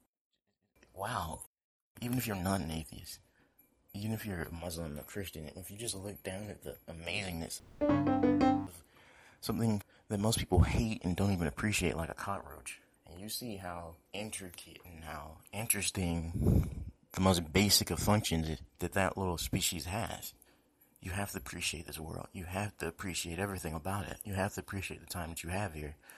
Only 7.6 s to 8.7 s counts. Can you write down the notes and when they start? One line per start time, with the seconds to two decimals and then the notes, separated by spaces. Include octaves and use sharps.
7.81 D4
7.89 G2 C#3 C#4
8.07 C4
8.23 D3 B3
8.41 C4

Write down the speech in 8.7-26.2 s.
of something that most people hate and don't even appreciate, like a cockroach, and you see how intricate and how interesting the most basic of functions that that little species has. You have to appreciate this world. You have to appreciate everything about it. You have to appreciate the time that you have here.